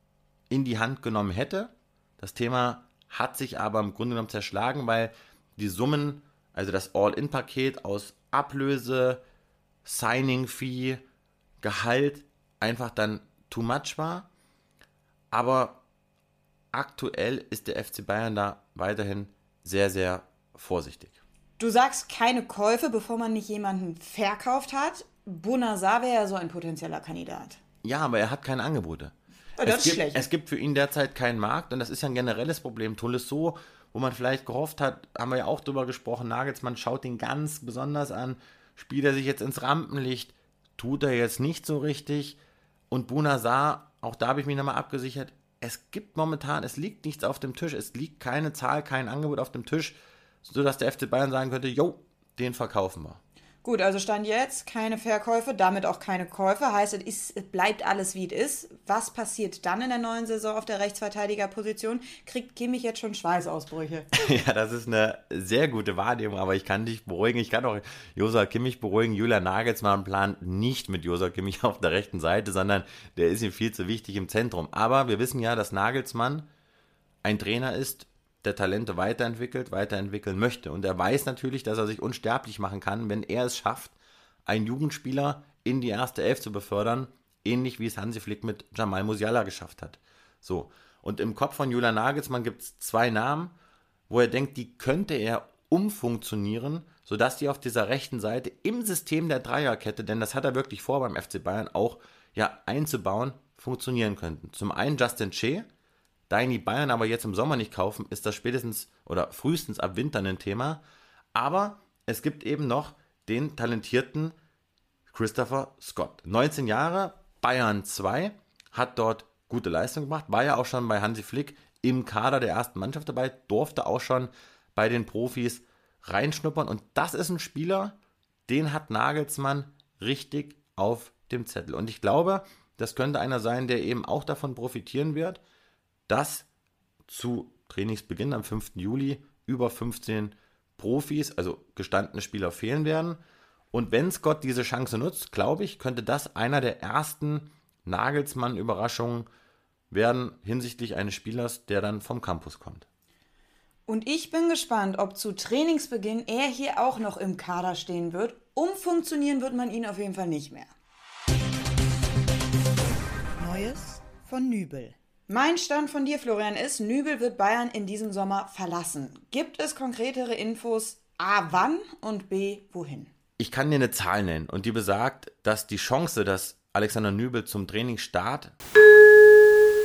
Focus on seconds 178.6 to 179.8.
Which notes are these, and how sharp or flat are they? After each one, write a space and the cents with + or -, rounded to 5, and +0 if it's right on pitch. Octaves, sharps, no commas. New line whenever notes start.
G#4 +30